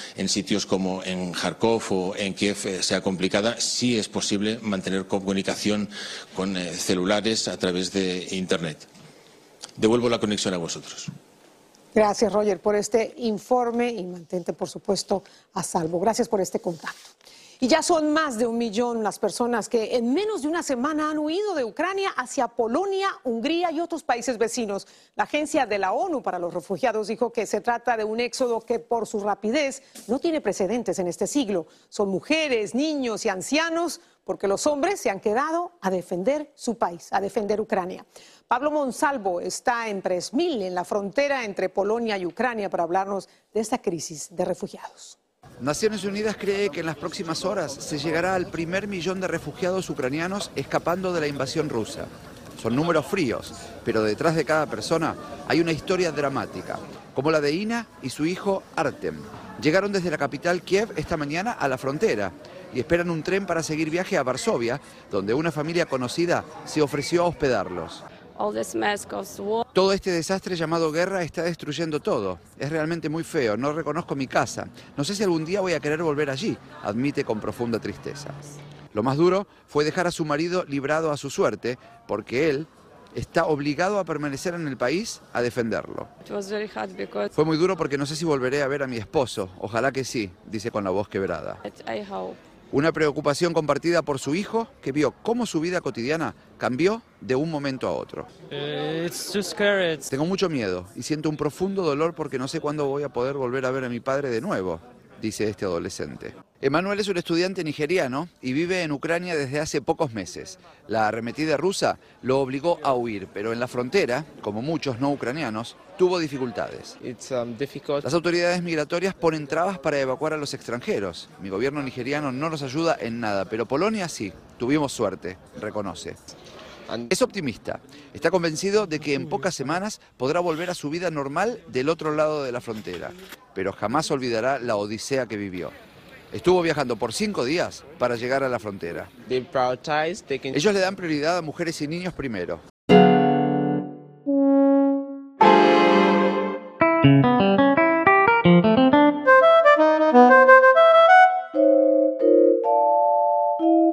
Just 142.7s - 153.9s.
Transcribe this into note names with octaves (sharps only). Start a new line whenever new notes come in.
D3 F#3 B3 G#4 F5
C#4
F3 G3 A3 D4 G#4 A4 C5 G#5
E4
C#3
B3
G3
C#4
E4
G4
A#4
F3
A3
C4
D4
C5
E5
D5
D#4
D#4
B3
C5
C5
C5
E5
E5
F#5
D#4 C5 C#5 E5
D#4 F4 A#4 C5 C#5
D5 F5 A5
E4 D#5 F5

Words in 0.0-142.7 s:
en sitios como en Kharkov o en Kiev, eh, sea complicada, sí es posible mantener comunicación con eh, celulares a través de Internet. Devuelvo la conexión a vosotros. Gracias, Roger, por este informe y mantente, por supuesto, a salvo. Gracias por este contacto. Y ya son más de un millón las personas que en menos de una semana han huido de Ucrania hacia Polonia, Hungría y otros países vecinos. La Agencia de la ONU para los Refugiados dijo que se trata de un éxodo que por su rapidez no tiene precedentes en este siglo. Son mujeres, niños y ancianos porque los hombres se han quedado a defender su país, a defender Ucrania. Pablo Monsalvo está en Presmil, en la frontera entre Polonia y Ucrania, para hablarnos de esta crisis de refugiados. Naciones Unidas cree que en las próximas horas se llegará al primer millón de refugiados ucranianos escapando de la invasión rusa. Son números fríos, pero detrás de cada persona hay una historia dramática, como la de Ina y su hijo Artem. Llegaron desde la capital Kiev esta mañana a la frontera y esperan un tren para seguir viaje a Varsovia, donde una familia conocida se ofreció a hospedarlos. Todo este desastre llamado guerra está destruyendo todo. Es realmente muy feo, no reconozco mi casa. No sé si algún día voy a querer volver allí, admite con profunda tristeza. Lo más duro fue dejar a su marido librado a su suerte, porque él está obligado a permanecer en el país a defenderlo. Fue muy duro porque no sé si volveré a ver a mi esposo. Ojalá que sí, dice con la voz quebrada. Una preocupación compartida por su hijo, que vio cómo su vida cotidiana cambió de un momento a otro. Tengo mucho miedo y siento un profundo dolor porque no sé cuándo voy a poder volver a ver a mi padre de nuevo, dice este adolescente. Emanuel es un estudiante nigeriano y vive en Ucrania desde hace pocos meses. La arremetida rusa lo obligó a huir, pero en la frontera, como muchos no ucranianos, tuvo dificultades. Um, Las autoridades migratorias ponen trabas para evacuar a los extranjeros. Mi gobierno nigeriano no nos ayuda en nada, pero Polonia sí. Tuvimos suerte, reconoce. Es optimista. Está convencido de que en pocas semanas podrá volver a su vida normal del otro lado de la frontera, pero jamás olvidará la odisea que vivió. Estuvo viajando por cinco días para llegar a la frontera. Ellos le dan prioridad a mujeres y niños primero.